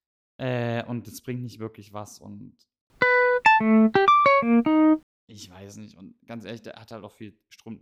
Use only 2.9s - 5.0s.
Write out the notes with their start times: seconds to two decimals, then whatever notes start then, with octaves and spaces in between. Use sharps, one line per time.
3.02 B4
3.46 A5
3.60 A3
3.95 G4
4.08 D6
4.26 C#5
4.42 A#3
4.66 D#4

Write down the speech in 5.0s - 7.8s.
ich weiß nicht. Und ganz ehrlich, der hat halt auch viel Strom.